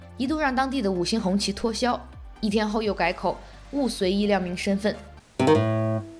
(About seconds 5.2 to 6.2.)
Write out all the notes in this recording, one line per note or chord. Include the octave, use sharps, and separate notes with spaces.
C3
D#3
A2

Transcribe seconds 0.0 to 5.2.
一度让当地的五星红旗脱销。一天后又改口，勿随意亮明身份。